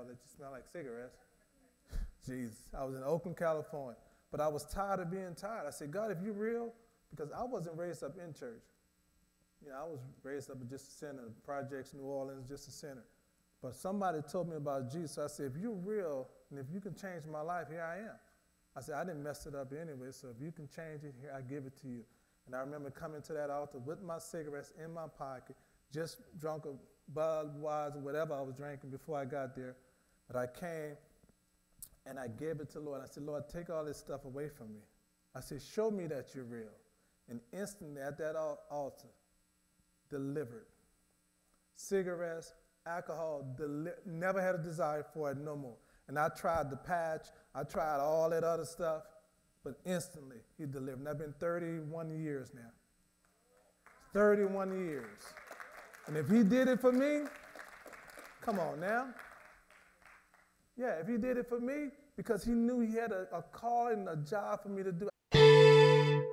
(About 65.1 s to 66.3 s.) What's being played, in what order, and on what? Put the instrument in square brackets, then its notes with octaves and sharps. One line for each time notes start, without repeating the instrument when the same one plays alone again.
[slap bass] D3 [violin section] A4 B4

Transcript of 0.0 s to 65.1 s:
that you smell like cigarettes. Jesus, I was in Oakland, California. But I was tired of being tired. I said, God, if you're real, because I wasn't raised up in church. You know, I was raised up just a sinner, projects, New Orleans, just a sinner. But somebody told me about Jesus. I said, if you're real and if you can change my life, here I am. I said, I didn't mess it up anyway, so if you can change it here, I give it to you. And I remember coming to that altar with my cigarettes in my pocket, just drunk a Budweiser, whatever I was drinking before I got there. But I came and I gave it to Lord. I said, Lord, take all this stuff away from me. I said, show me that you're real. And instantly at that altar, delivered. Cigarettes, alcohol, deli- never had a desire for it no more. And I tried the patch, I tried all that other stuff, but instantly he delivered. And I've been 31 years now. 31 years. And if he did it for me, come on now. Yeah, if he did it for me, because he knew he had a, a call and a job for me to do.